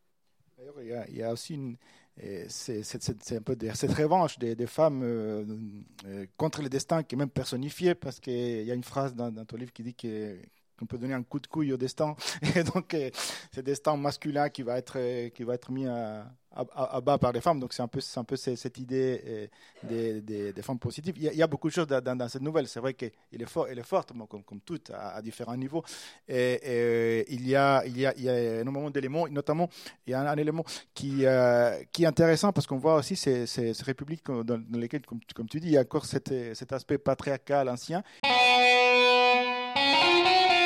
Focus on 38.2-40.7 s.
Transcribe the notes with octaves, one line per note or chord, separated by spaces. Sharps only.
C#4
B3
C#4
D#4
F4
F#4
F4